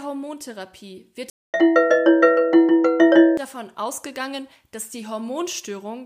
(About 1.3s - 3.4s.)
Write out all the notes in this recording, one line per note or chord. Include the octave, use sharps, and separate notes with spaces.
E5
E4 F#5
B4 E5
B4 D#5
E4 C#5
B4 E5
B4
E4 F#5
E4
B4 F#5
E4 E5
C#5
E4 D#5